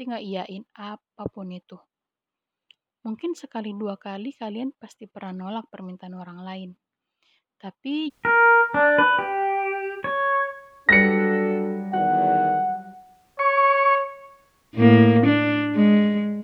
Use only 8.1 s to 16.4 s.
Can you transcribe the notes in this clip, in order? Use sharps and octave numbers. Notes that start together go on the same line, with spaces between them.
A#4
D4
B4
G4
C#5
F#3 G3 D4 F#4 A4 B4 A#6 C#7
E2 D#3 F#4 F#5
C#5 C#6
A2 A#3
D4
G#3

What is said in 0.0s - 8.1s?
gak iyain apa pun itu. Mungkin sekali dua kali kalian pasti pernah nolak permintaan orang lain. Tapi